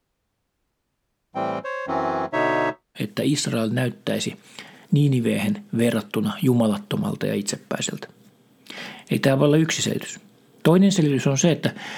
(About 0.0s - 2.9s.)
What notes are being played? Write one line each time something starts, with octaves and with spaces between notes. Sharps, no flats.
A2 E3 G3 C4 G5
C5 C#5
F#2 E3 F#3 C4 C#4
B2 D3 D#4 C#5 E5